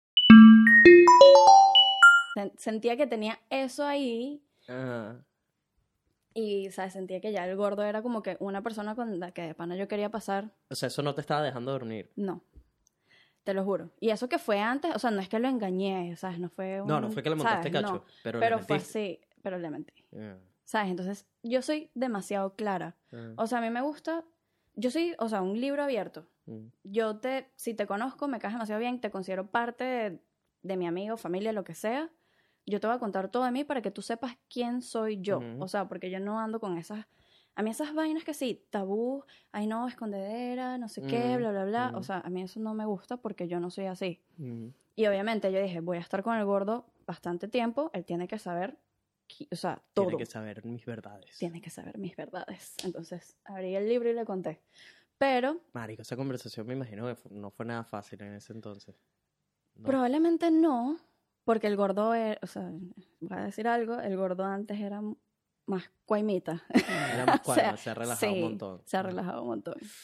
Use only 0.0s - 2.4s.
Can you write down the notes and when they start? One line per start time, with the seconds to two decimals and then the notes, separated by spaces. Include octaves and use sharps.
0.17 F#7
0.30 A3
0.67 A#6
0.85 F4
1.07 B5
1.21 C#5
1.35 A5
1.47 G5
1.75 F#7
2.03 F6